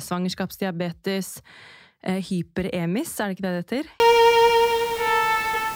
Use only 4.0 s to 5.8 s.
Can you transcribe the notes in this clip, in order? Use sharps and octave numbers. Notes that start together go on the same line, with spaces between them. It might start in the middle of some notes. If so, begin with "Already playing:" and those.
Already playing: A#4
A4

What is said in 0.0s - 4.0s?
svangerskapsdiabetes, uh, hyperemis, er det ikke det det heter?